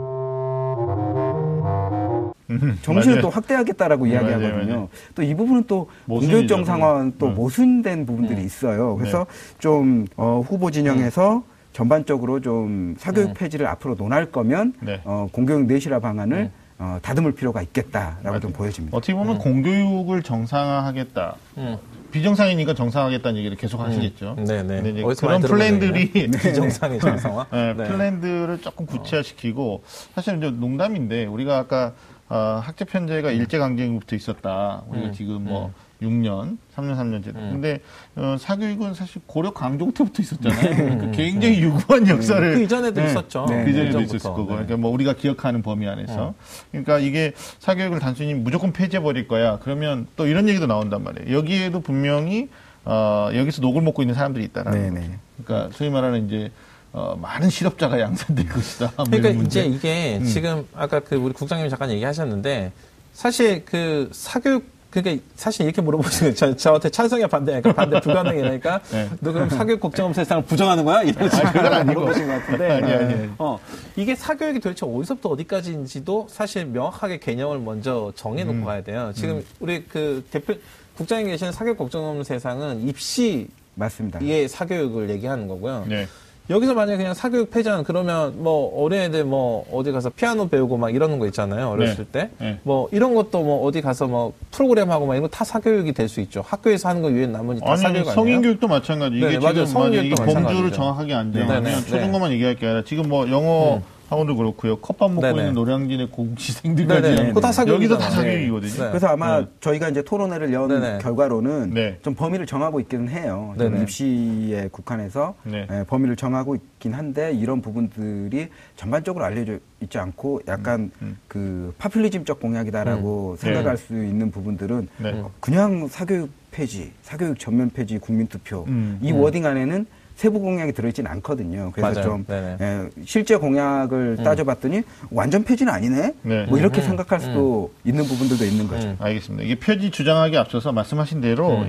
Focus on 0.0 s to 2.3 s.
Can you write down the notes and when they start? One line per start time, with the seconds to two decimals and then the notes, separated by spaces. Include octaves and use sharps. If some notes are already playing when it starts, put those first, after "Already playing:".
Already playing: C3
0.76 A#2
0.86 G2
0.95 G#2
1.14 C3
1.33 D#3
1.62 G2
1.90 G#2
2.08 A#2